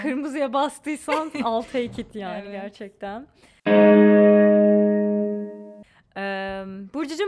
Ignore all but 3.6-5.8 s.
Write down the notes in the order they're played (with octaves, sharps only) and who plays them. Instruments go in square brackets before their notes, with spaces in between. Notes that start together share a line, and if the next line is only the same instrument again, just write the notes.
[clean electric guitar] G#3 D#4